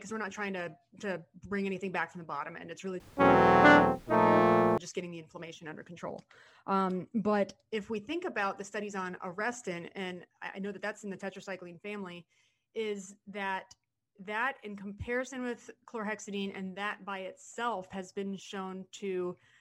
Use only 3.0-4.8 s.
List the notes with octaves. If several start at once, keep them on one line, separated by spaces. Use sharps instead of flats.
E2 B2 F#3 A3 C4 C#4
D4
A#2 F3 A3 D#4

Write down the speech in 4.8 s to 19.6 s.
just getting the inflammation under control. Um, but if we think about the studies on Arestin, and I know that that's in the tetracycline family, is that that in comparison with chlorhexidine and that by itself has been shown to